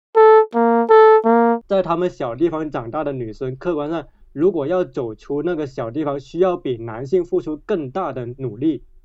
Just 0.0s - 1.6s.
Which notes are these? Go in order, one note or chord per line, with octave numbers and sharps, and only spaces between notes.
A4
A#3
A4
A#3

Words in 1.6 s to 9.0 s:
在他们小地方长大的女生，客观上。如果要走出那个小地方，需要比男性付出更大的努力，